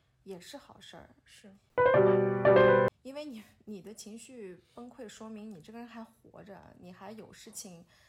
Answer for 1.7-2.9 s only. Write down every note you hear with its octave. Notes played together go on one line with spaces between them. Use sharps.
B4
C5
B2 G3 D5
B2 G3 D5
C5
B4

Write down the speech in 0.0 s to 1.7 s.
也是好事儿，是